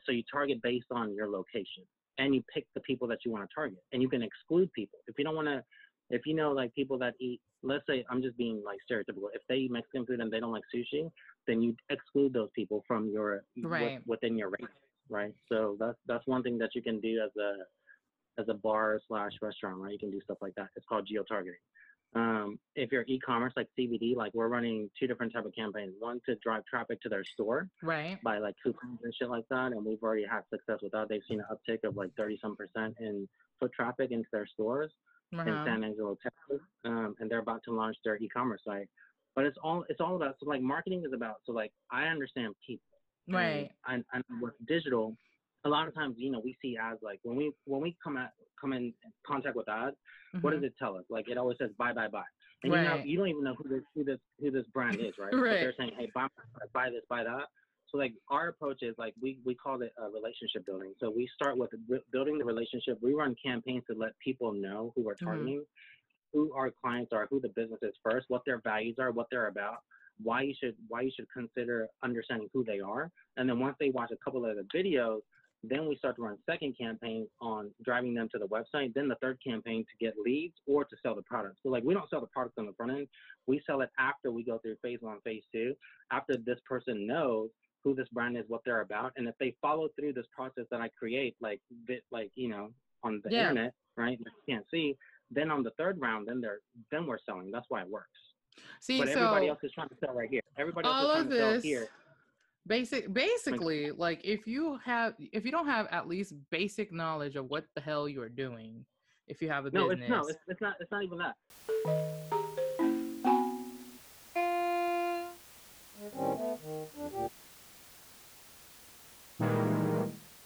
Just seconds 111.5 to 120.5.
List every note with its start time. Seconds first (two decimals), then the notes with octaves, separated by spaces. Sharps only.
111.69 A4
111.85 D#3 D#5
112.32 G4 G#4 A#5
112.57 C5
112.79 A#3 C#4 E4
113.24 B3 C4 F#4 G#5 B5
114.36 F4
115.96 G#3
116.13 A2 D#3 G3 C4 C#4
116.34 A3 B3
116.59 D#3
116.95 F2 D4
117.11 D2 A#2 G4
119.39 A#2 D#3 E3 G3 G#3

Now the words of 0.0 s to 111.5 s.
So you target based on your location, and you pick the people that you want to target, and you can exclude people if you don't want to. If you know like people that eat, let's say I'm just being like stereotypical. If they eat Mexican food and they don't like sushi, then you exclude those people from your right. within your range, right? So that's that's one thing that you can do as a as a bar slash restaurant, right? You can do stuff like that. It's called geo targeting. Um, if you're e-commerce like CBD, like we're running two different type of campaigns. One to drive traffic to their store, right? By like coupons and shit like that, and we've already had success with that. They've seen an uptick of like thirty some percent in foot traffic into their stores uh-huh. in San Angelo, Texas, um, and they're about to launch their e-commerce site. But it's all it's all about so like marketing is about so like I understand people, right? And, and with digital, a lot of times, you know, we see ads like when we when we come at come in contact with ads, mm-hmm. what does it tell us? Like it always says buy buy buy, and right. you know you don't even know who this who this who this brand is, right? right. But they're saying, hey, buy buy this, buy that. So like our approach is like we we call it a relationship building. So we start with building the relationship. We run campaigns to let people know who we're mm-hmm. targeting, mm-hmm. who our clients are, who the business is first, what their values are, what they're about why you should why you should consider understanding who they are and then once they watch a couple of the videos then we start to run second campaigns on driving them to the website. Then the third campaign to get leads or to sell the product. So like we don't sell the product on the front end. We sell it after we go through phase one, phase two. After this person knows who this brand is, what they're about, and if they follow through this process that I create, like bit like you know on the yeah. internet, right? You can't see. Then on the third round, then they're then we're selling. That's why it works. See, but so everybody else is trying to sell right here. Everybody else is trying to sell here basic basically like if you have if you don't have at least basic knowledge of what the hell you're doing if you have a no, business it's, no it's, it's not it's not even that